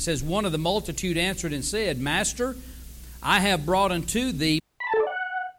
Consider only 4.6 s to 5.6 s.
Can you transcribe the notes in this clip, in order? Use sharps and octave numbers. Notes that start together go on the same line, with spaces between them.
B5
A5
A4
D5
F#5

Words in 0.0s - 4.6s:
says, One of the multitude answered and said, Master, I have brought unto thee